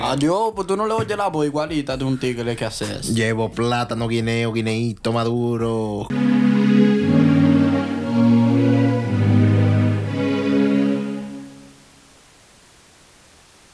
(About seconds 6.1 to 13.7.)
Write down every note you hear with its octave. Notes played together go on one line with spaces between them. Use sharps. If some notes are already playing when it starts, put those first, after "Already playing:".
Already playing: C#3 G#3 B3
G#4
G2 D#3 A#3 C#4
A#2 A#3 C#4 A#4
B4
G#2 D#3 G3 B3
C#3 G#3 C#4 B4